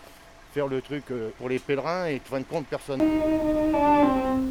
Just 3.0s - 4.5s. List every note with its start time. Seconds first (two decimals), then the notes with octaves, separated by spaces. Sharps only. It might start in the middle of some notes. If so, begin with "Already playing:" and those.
Already playing: D#4
3.44 D#4
3.74 D4
4.03 C4